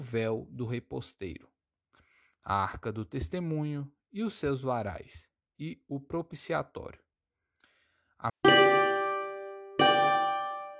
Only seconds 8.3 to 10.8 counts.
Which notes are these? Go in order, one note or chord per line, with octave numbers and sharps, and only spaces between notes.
G4 D5
D5 G5